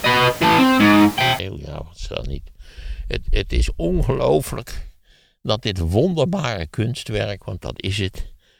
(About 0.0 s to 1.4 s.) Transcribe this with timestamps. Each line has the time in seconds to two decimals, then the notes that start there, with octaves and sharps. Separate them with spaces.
0.05 B4 D#5
0.42 E3 A5
0.58 C4
0.80 G#2
1.18 E5 G5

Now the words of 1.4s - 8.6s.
eeuw. Ja, wat zal niet. Het, het is ongelooflijk dat dit wonderbare kunstwerk, want dat is het,